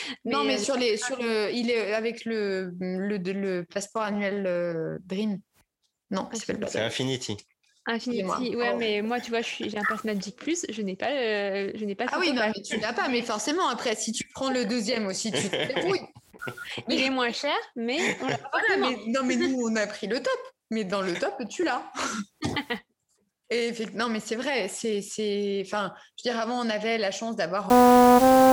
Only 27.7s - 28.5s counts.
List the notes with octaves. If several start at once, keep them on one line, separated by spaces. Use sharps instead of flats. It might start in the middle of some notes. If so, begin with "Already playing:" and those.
Already playing: B3
C4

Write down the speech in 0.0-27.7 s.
Non, mais sur, les, sur le. Il est avec le, le, le passeport annuel Dream. Non, c'est Infinity. Infinity, ouais, mais moi, tu vois, j'ai un pass Magic Plus, je n'ai pas, je n'ai pas. Ah oui, non, mais tu l'as pas, mais forcément, après, si tu prends le deuxième aussi, tu te Il est moins cher, mais, Non, mais nous, on a pris le top, mais dans le top, tu l'as. Non, mais c'est vrai. C'est, enfin, je dire, avant, on avait la chance d'avoir